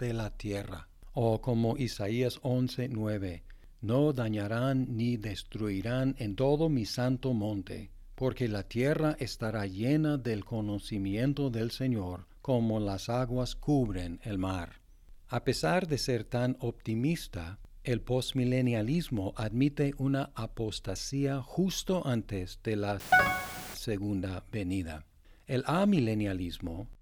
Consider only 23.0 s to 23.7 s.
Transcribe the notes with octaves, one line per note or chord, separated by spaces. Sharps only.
F#5
C#5
C#6